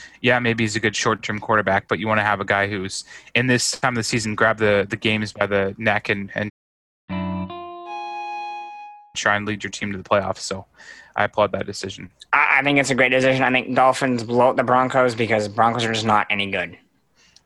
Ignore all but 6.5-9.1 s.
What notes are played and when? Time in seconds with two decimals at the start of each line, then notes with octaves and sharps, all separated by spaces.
7.10 F#2 D4 E4
7.50 F4
7.87 G#5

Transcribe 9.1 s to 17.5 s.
try and lead your team to the playoffs. So, I applaud that decision. I, I think it's a great decision. I think Dolphins blow out the Broncos because Broncos are just not any good.